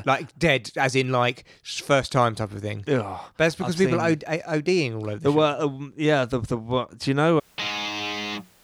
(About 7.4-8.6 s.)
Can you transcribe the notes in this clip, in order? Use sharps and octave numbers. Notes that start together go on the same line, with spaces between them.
G#2 G#3